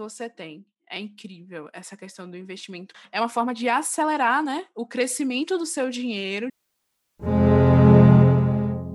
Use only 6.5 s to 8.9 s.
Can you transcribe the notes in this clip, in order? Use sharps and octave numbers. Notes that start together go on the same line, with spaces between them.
F2 C3 G#3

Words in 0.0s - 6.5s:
você tem. É incrível essa questão do investimento. É uma forma de acelerar, né, o crescimento do seu dinheiro,